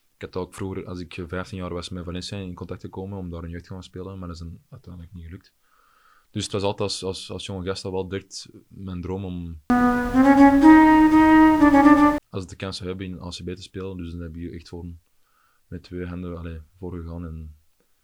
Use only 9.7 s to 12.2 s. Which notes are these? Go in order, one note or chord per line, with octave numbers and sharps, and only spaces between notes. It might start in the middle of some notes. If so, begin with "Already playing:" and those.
Already playing: B3
C4
C#4
C#4
D#4
D#4
D4
C#4
D4
D4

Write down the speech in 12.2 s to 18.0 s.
als ik de kans zou hebben, in ACB te spelen. Dus dan heb je echt voor, met twee handen allee, voor gegaan en